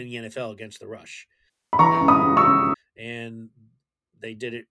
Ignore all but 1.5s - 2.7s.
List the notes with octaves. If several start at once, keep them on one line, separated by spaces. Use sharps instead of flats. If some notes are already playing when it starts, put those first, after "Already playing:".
B5
E3 A#5 C#6
C#2
B5 D#6
C#2
C#6 E6
C#3